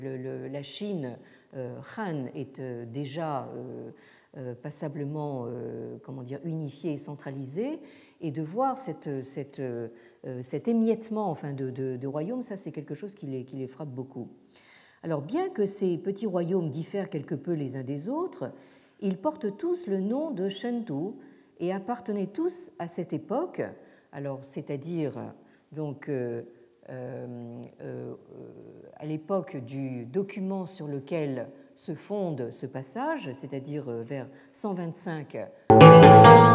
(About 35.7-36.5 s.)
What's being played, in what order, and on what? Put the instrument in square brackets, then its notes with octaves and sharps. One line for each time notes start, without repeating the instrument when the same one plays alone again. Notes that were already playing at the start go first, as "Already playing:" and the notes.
Already playing: [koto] A2 G4
E3
A2
A#3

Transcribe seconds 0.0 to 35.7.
La Chine Han est déjà passablement comment dire, unifiée et centralisée, et de voir cette, cet émiettement enfin, de, royaumes, ça c'est quelque chose qui les, frappe beaucoup. Alors bien que ces petits royaumes diffèrent quelque peu les uns des autres, ils portent tous le nom de Shentu et appartenaient tous à cette époque, alors c'est-à-dire donc euh, euh, euh, à l'époque du document sur lequel se fonde ce passage, c'est-à-dire vers 125